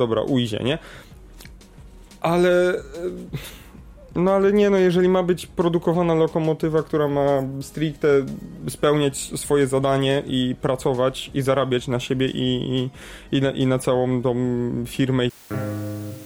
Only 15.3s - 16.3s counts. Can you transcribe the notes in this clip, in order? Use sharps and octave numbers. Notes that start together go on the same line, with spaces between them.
G#2 C3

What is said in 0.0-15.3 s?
dobra, ujdzie, nie? Ale no ale nie, no jeżeli ma być produkowana lokomotywa, która ma stricte spełniać swoje zadanie i pracować i zarabiać na siebie i, i, i, na, i na całą tą firmę i